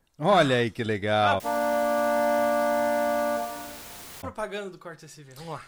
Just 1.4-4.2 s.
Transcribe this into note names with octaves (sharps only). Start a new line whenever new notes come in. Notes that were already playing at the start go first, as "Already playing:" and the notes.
A#3 D4